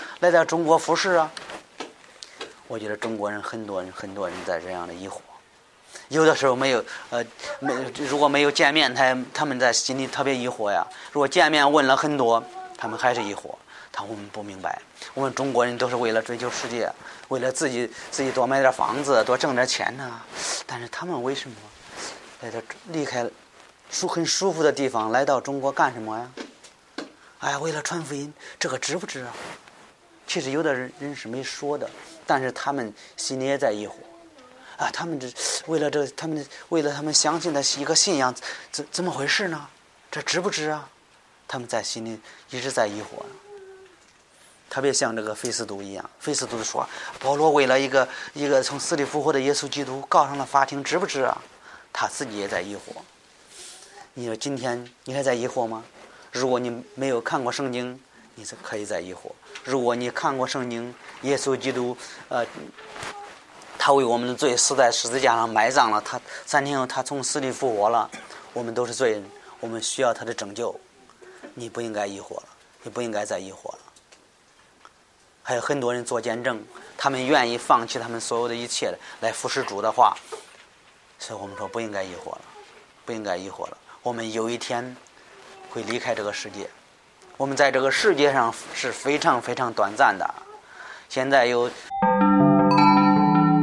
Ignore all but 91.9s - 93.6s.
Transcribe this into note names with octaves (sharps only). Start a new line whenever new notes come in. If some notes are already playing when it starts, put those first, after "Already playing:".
Already playing: G5
G3
D4
D3
G3
B5
D4 A5
D4
E3
D4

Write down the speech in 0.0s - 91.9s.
来到中国服侍啊！我觉得中国人很多人很多人在这样的疑惑，有的时候没有呃没如果没有见面，他他们在心里特别疑惑呀。如果见面问了很多，他们还是疑惑，他我们不明白。我们中国人都是为了追求世界，为了自己自己多买点房子，多挣点钱呢。但是他们为什么在这离开？舒很舒服的地方来到中国干什么呀？哎呀，为了传福音，这个值不值啊？其实有的人人是没说的，但是他们心里也在疑惑啊。他们这为了这，他们为了他们相信的一个信仰，怎怎么回事呢？这值不值啊？他们在心里一直在疑惑。特别像这个费斯都一样，费斯都说保罗为了一个一个从死里复活的耶稣基督告上了法庭，值不值啊？他自己也在疑惑。你说今天你还在疑惑吗？如果你没有看过圣经，你是可以在疑惑；如果你看过圣经，耶稣基督，呃，他为我们的罪死在十字架上埋葬了，他三天后他从死里复活了，我们都是罪人，我们需要他的拯救。你不应该疑惑了，你不应该再疑惑了。还有很多人做见证，他们愿意放弃他们所有的一切来服侍主的话，所以我们说不应该疑惑了，不应该疑惑了。我们有一天会离开这个世界。我们在这个世界上是非常非常短暂的。现在有